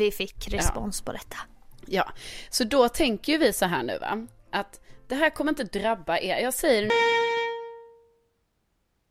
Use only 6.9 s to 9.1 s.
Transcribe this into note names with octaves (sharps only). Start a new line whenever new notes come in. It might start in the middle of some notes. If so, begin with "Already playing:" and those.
Already playing: A#4